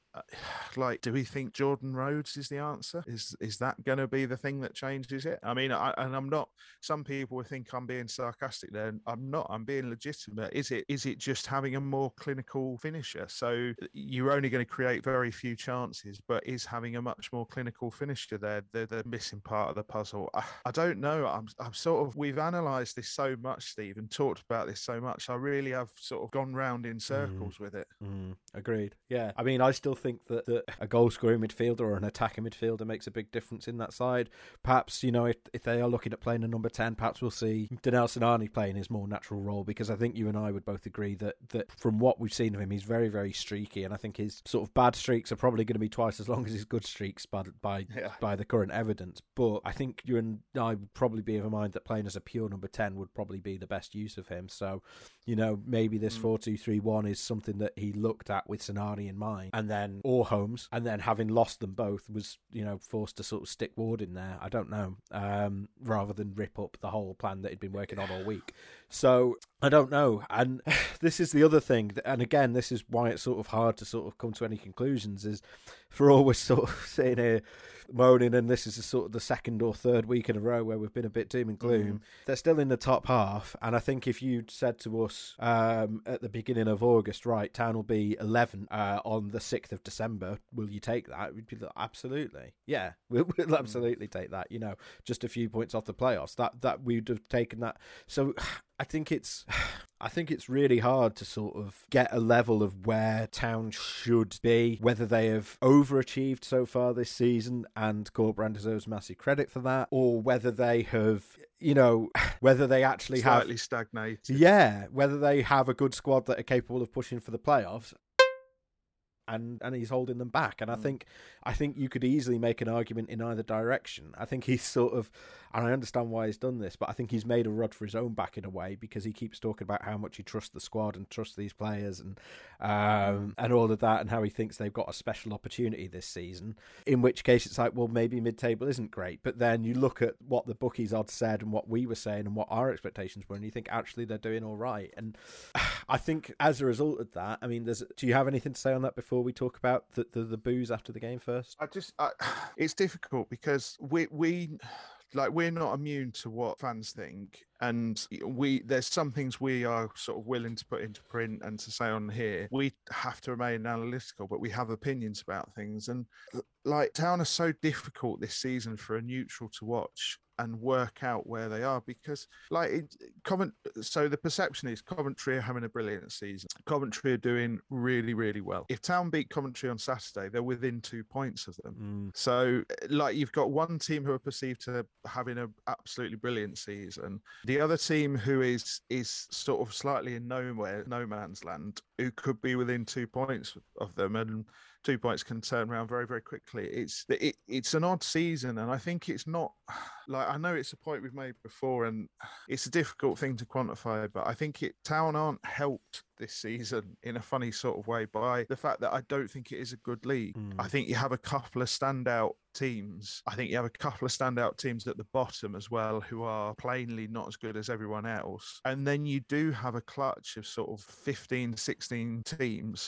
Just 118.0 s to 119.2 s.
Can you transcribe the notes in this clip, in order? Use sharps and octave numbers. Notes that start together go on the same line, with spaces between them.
C5